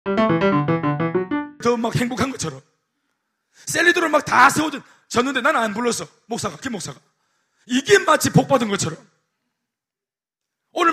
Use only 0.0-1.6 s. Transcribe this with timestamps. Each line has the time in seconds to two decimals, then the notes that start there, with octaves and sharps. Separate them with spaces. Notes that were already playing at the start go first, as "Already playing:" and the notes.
0.06 G3
0.17 A3
0.29 E3
0.41 G3
0.52 D3
0.68 E3
0.83 D3
1.00 E3
1.14 F#3
1.31 D4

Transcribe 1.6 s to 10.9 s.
더막 행복한 것처럼. 셀리드를 막다 세워준, 졌는데 나는 안 불렀어. 목사가, 김 목사가. 이게 마치 복 받은 것처럼. 오늘